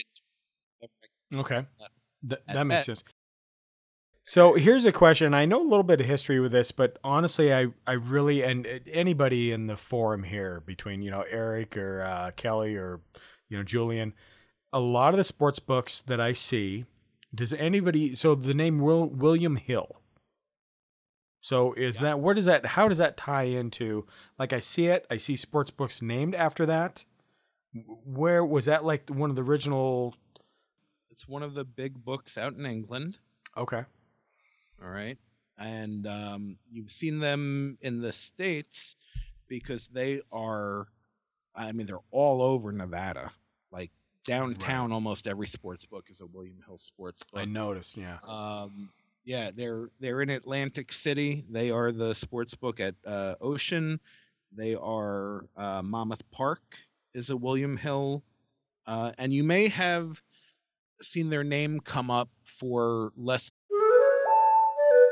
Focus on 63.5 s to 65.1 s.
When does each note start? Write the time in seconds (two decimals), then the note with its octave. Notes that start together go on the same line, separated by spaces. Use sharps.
63.71 G#4
63.80 A4
63.90 B4
64.00 C#5
64.26 A5
64.77 D5
64.91 B4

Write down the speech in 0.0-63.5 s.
get. Okay. Th- that makes sense. So here's a question. I know a little bit of history with this, but honestly, I, I really and anybody in the forum here between you know Eric or uh, Kelly or you know Julian, a lot of the sports books that I see, does anybody? So the name Will, William Hill. So is that where does that? How does that tie into? Like I see it, I see sports books named after that. Where was that? Like one of the original? It's one of the big books out in England. Okay. All right. And um, you've seen them in the States because they are, I mean, they're all over Nevada. Like downtown, almost every sports book is a William Hill sports book. I noticed. Yeah. Um, yeah, they're they're in Atlantic City. They are the sports book at uh, Ocean. They are uh, Monmouth Park is a William Hill, uh, and you may have seen their name come up for less